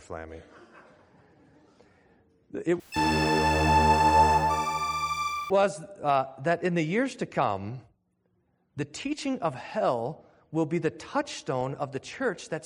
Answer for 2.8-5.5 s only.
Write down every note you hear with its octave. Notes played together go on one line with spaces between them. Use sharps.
D#2 A5 E7
D6